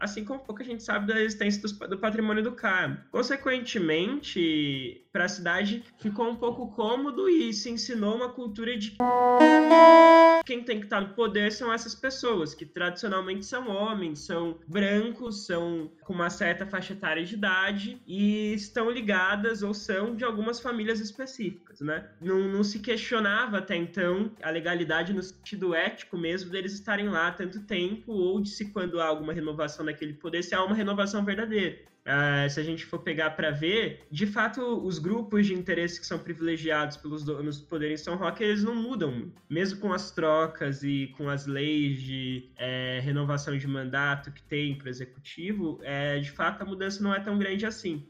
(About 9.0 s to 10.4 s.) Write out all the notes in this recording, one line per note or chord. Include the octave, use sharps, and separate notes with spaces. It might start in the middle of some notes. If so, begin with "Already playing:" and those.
Already playing: B3
D#4
E4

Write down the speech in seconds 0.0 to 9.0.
Assim como pouca gente sabe da existência do, do patrimônio do Carmo. Consequentemente, para a cidade ficou um pouco cômodo e se ensinou uma cultura de que